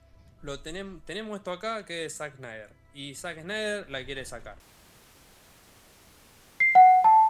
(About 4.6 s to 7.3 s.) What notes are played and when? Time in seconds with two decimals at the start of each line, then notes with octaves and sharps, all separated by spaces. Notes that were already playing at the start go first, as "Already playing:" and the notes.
6.60 C7
6.75 F#5
7.04 A5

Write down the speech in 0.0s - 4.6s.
lo tenemos, tenemos esto acá que es Zack Snyder y Zack Snyder la quiere sacar.